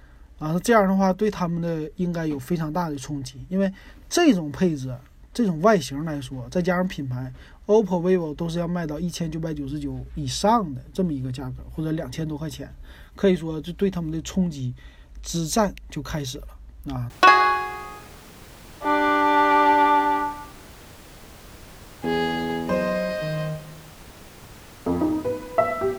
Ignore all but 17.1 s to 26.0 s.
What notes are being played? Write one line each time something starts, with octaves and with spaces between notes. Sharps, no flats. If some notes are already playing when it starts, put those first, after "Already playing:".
F#4 G#4
D4 G4
E2 G#4
F#3 C5 D#5
D#3
F2
D#4
B4
E5
G4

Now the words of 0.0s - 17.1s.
啊。这样的话，对他们的应该有非常大的冲击，因为这种配置。这种外形来说，再加上品牌，OPPO、vivo 都是要卖到一千九百九十九以上的这么一个价格，或者两千多块钱，可以说就对他们的冲击之战就开始了啊！